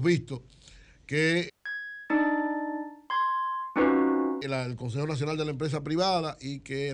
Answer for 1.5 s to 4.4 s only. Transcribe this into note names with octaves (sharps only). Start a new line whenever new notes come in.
G#6
D4 D#4 A6
C6 G#6
C4 C#4 D#4 F4 F#4 B4